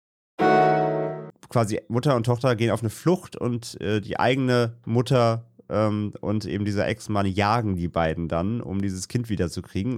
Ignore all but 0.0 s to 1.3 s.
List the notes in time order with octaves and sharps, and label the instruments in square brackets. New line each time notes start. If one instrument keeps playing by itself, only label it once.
[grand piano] D#3 F#3 A3 E4 [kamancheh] F#4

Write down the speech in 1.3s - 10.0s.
quasi Mutter und Tochter gehen auf eine Flucht und äh, die eigene Mutter ähm, und eben dieser Ex-Mann jagen die beiden dann, um dieses Kind wiederzukriegen.